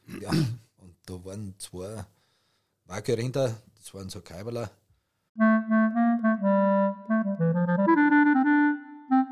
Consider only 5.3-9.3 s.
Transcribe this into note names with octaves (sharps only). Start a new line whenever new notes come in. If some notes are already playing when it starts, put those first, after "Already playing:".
A3
A3
A#3
A3
G3
A3
G3
E3
F3
F3
G3
E4
D4
D4
D4
C4
D4
C4